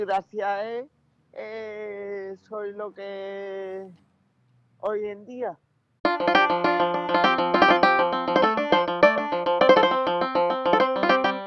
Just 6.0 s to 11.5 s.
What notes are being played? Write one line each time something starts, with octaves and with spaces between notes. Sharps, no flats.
D4 F4
F3
F4
D4 G4
F3
D4 F4
F3
D4
F3
F4
C4 G4
F3
C4 F4
G4
F3 F4
C4 G4
F3
C4
F3
C5
A3 A4
D4
F3 C5
F3
A3 D5
D4
F3
F3
C4 D5
C5
F3 A4
C5
C4
F3
C4
F3
C4
F3
A4
C4 C5
G3
F4
C4 G4
G3 G4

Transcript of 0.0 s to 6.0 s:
gracias a él eh, soy lo que hoy en día.